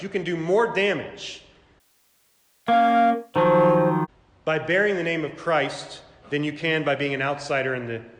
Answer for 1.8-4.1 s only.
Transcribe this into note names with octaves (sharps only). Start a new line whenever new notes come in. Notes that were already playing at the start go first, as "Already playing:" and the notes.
A#3 C#4 F5
D#3 F3 F#3 C5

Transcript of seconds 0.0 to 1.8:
You can do more damage